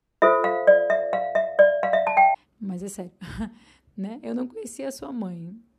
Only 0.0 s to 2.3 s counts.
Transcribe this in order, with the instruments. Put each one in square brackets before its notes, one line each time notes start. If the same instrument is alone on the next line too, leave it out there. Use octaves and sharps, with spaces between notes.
[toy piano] F4 A4 C5 E5
F5
D5
E5
F5
E5
D5
F5
E5
A5
G5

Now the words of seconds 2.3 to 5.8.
mas é sério. né? Eu não conhecia a sua mãe.